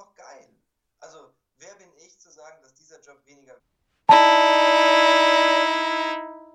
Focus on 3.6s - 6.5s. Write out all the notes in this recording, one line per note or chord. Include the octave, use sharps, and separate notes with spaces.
D#4 E4 D5 A5